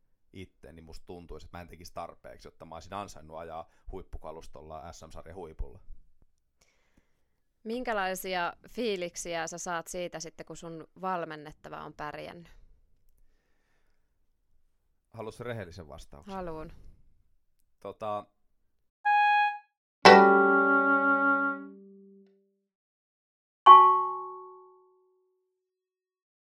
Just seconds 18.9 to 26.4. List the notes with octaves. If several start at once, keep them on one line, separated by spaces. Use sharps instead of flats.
G#5
G3 A3 C#4 F#4 B4
F#4 F5 G#5 A5 C6 C#6